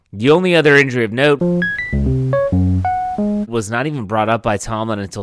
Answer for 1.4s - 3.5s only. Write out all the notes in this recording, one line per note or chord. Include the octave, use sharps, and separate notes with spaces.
F3
G#6
B6
C#2
C3
C#5
F#2
F#5
G#3